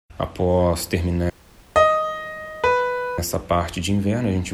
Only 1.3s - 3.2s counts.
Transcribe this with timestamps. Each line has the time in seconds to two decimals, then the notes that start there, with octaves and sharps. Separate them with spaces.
1.76 D#5
2.64 B4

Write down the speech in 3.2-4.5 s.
essa parte de inverno, a gente